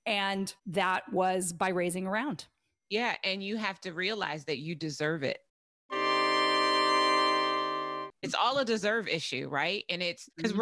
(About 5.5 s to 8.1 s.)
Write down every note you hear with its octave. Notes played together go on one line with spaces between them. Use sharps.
D3 C4 D#4 G4 D5 C6